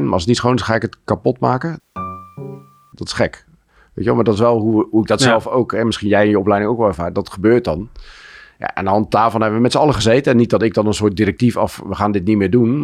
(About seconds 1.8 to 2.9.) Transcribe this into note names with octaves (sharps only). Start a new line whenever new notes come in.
F#2 D6
C#3 G3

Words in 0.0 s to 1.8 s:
Maar als het niet schoon is, ga ik het kapot maken.